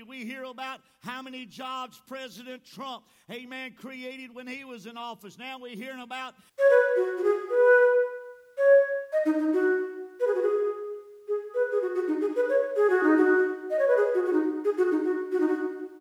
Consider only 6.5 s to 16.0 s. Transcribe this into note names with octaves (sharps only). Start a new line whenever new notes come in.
C#5
B4
F#4
F#4
G#4
B4
C#5
D#5
D#4
D#4
F#4
B4
G#4
F#4
G#4
G#4
B4
G#4
F#4
F#4
D#4
G#4
B4
C#5
G#4
F#4
D#4
F#4
D#5
C#5
B4
G#4
F#4
F#4
D#4
G#4
F#4
D#4
F#4
F#4
D#4
F#4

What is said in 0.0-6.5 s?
We hear about how many jobs President Trump, amen, created when he was in office. Now we're hearing about,